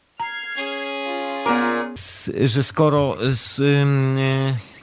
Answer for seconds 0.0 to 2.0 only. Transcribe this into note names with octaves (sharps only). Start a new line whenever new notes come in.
A#5 F6 G#6 C7
C#4 G#4
F4
A#2 B3 A#4 D6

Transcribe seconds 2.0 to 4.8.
że skoro...